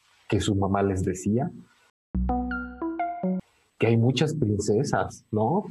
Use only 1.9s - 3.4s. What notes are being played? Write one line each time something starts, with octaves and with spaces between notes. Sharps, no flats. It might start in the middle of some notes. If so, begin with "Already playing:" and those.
B1
B3
F6
E4
F5
F#3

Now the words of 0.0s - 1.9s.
que su mamá les decía,